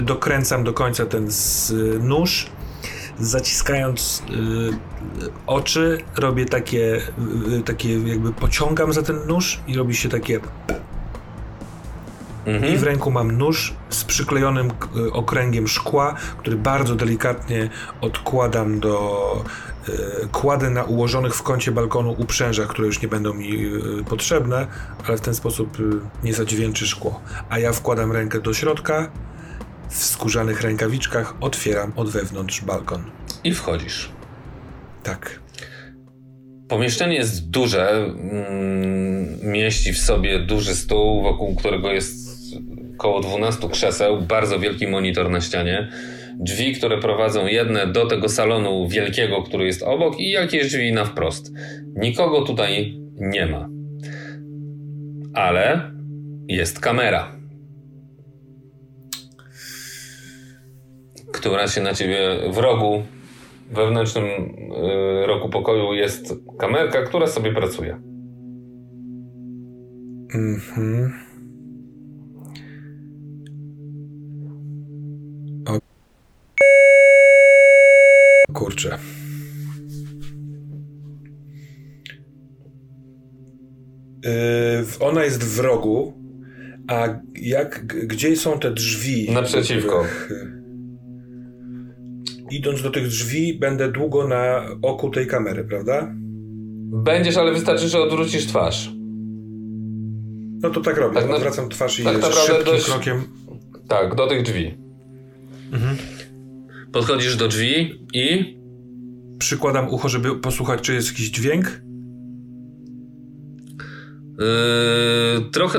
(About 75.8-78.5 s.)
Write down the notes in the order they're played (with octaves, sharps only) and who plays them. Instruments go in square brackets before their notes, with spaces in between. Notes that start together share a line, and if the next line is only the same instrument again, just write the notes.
[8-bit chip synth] C#5 C#7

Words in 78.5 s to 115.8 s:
kurczę. Yy, ona jest w rogu, a jak, gdzie są te drzwi? Naprzeciwko. których, Idąc do tych drzwi, będę długo na oku tej kamery, prawda? Będziesz, ale wystarczy, że odwrócisz twarz. No to tak robię. Tak na- Odwracam twarz i tak szybkim dość- krokiem. Tak, do tych drzwi. Podchodzisz do drzwi i Przykładam ucho, żeby posłuchać, czy jest jakiś dźwięk. Yy, trochę